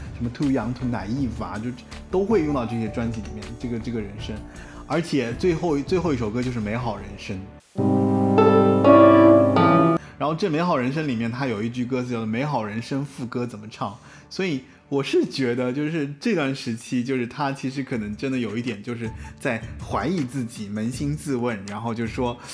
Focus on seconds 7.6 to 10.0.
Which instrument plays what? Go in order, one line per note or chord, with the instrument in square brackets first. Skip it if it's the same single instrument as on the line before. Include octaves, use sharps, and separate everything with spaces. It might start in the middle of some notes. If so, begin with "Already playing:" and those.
[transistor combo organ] G#2 C3 [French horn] G3
[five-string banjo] A4
[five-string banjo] C#4 [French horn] E4 [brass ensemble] D5
[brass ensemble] C#3 G4 [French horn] E3 [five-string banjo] F3